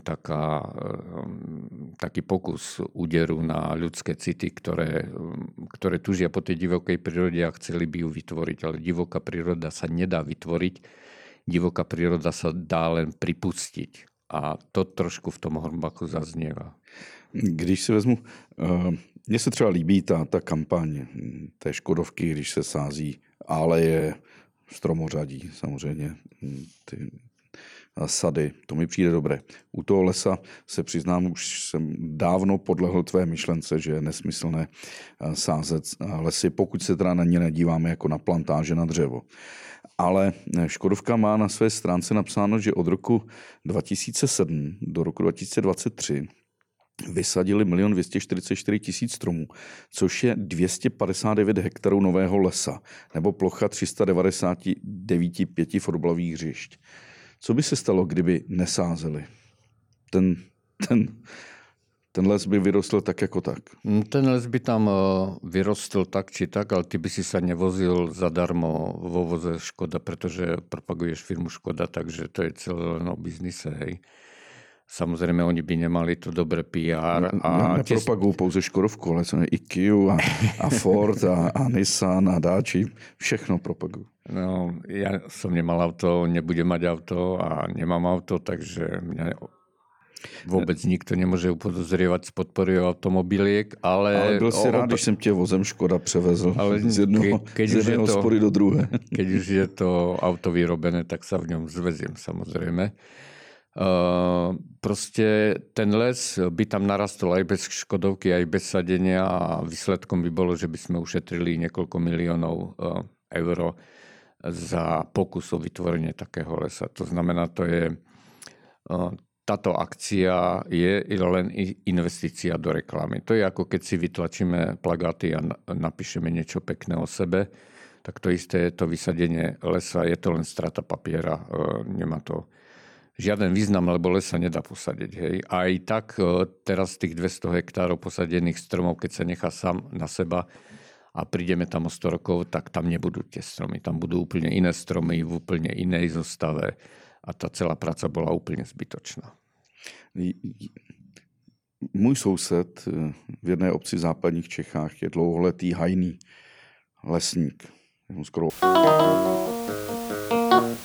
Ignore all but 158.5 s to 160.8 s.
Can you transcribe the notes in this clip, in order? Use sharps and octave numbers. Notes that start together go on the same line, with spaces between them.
F#2 F#4
E4
D#3 D#4
F#2 E4
F#3
A#3
G#2
A#3
G#2
A#3
A#2 F#4